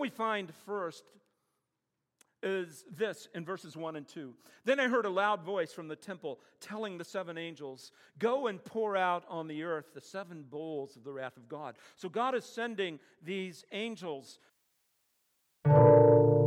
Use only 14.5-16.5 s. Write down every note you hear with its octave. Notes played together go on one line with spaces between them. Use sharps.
D3
B2
A#2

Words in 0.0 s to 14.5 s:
we find first is this in verses 1 and 2. Then I heard a loud voice from the temple telling the seven angels, Go and pour out on the earth the seven bowls of the wrath of God. So God is sending these angels